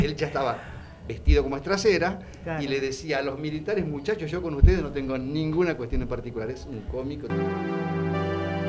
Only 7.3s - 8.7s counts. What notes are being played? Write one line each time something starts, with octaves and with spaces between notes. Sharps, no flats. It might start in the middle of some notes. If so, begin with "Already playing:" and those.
Already playing: F#2 E3 G4
G4
D5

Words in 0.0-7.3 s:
Él ya estaba vestido como estrasera y le decía a los militares, muchachos, yo con ustedes no tengo ninguna cuestión en particular, es un cómico.